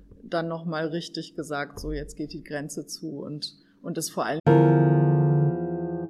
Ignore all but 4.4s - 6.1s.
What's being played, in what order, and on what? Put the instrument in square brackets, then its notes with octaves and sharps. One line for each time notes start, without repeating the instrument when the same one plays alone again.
[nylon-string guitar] E2 F3 A#4 [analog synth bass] D3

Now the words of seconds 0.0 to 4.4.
dann nochmal richtig gesagt, so jetzt geht die Grenze zu und und ist vor allen